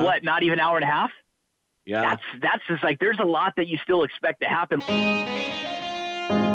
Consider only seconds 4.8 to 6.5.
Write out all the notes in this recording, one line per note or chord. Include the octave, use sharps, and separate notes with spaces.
C#4
G#3 D#4
B3
C#4
D#4
F4
F4
G#3